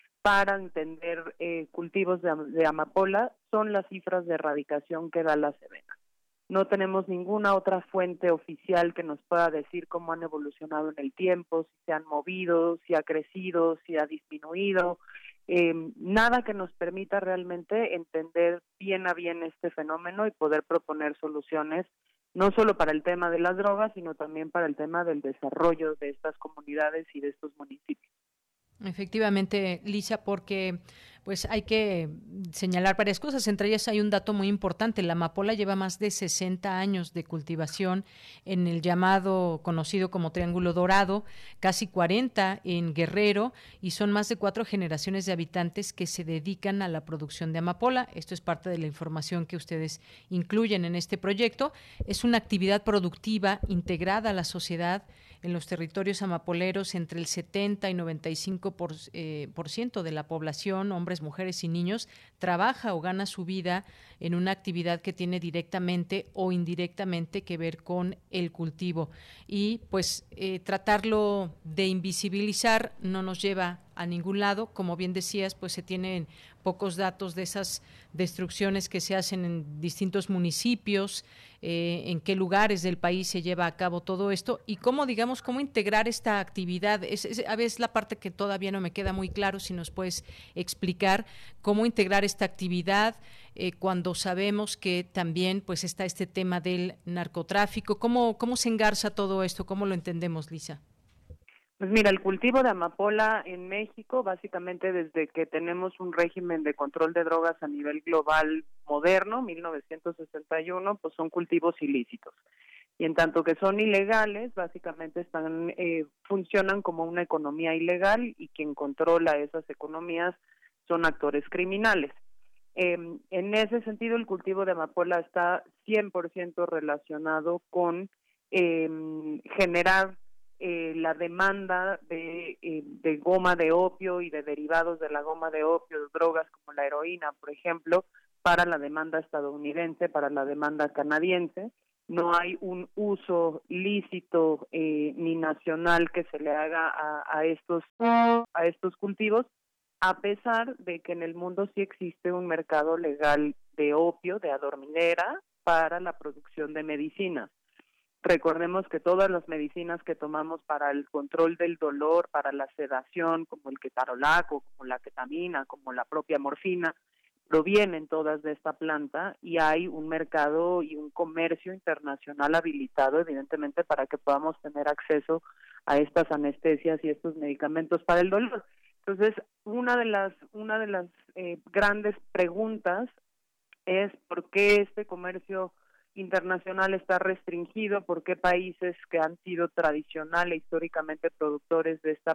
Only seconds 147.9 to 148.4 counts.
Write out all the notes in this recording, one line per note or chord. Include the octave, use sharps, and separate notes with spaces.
A#3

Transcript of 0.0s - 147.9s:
para entender eh, cultivos de, de, amapola son las cifras de erradicación que da la Sedena no tenemos ninguna otra fuente oficial que nos pueda decir cómo han evolucionado en el tiempo, si se han movido, si ha crecido, si ha disminuido, eh, nada que nos permita realmente entender bien a bien este fenómeno y poder proponer soluciones no solo para el tema de las drogas, sino también para el tema del desarrollo de estas comunidades y de estos municipios. Efectivamente, Lisa, porque pues hay que señalar varias cosas. Entre ellas hay un dato muy importante. La amapola lleva más de 60 años de cultivación en el llamado conocido como Triángulo Dorado, casi 40 en Guerrero y son más de cuatro generaciones de habitantes que se dedican a la producción de amapola. Esto es parte de la información que ustedes incluyen en este proyecto. Es una actividad productiva integrada a la sociedad en los territorios amapoleros entre el 70 y 95 por, eh, por ciento de la población, hombres mujeres y niños, trabaja o gana su vida en una actividad que tiene directamente o indirectamente que ver con el cultivo. Y pues eh, tratarlo de invisibilizar no nos lleva a ningún lado. Como bien decías, pues se tienen pocos datos de esas destrucciones que se hacen en distintos municipios, eh, en qué lugares del país se lleva a cabo todo esto y cómo, digamos, cómo integrar esta actividad. Es, a veces la parte que todavía no me queda muy claro, si nos puedes explicar cómo integrar esta actividad eh, cuando sabemos que también pues está este tema del narcotráfico. ¿Cómo, ¿Cómo se engarza todo esto? ¿Cómo lo entendemos, Lisa? Pues mira, el cultivo de amapola en México, básicamente desde que tenemos un régimen de control de drogas a nivel global moderno, 1961, pues son cultivos ilícitos. Y en tanto que son ilegales, básicamente están eh, funcionan como una economía ilegal y quien controla esas economías son actores criminales. Em, en ese sentido, el cultivo de amapola está 100% relacionado con eh, generar eh, la demanda de, eh, de goma de opio y de derivados de la goma de opio, drogas como la heroína, por ejemplo, para la demanda estadounidense, para la demanda canadiense. No hay un uso lícito eh, ni nacional que se le haga a, a estos